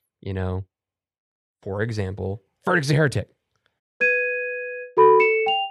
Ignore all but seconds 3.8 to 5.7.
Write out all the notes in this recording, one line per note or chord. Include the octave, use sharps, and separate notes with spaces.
B4 G#6 D#7
F#4 A4 B5
A4 C#7 E7
G5 F7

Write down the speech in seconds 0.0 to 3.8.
you know, for example, Ferdinand's a heretic.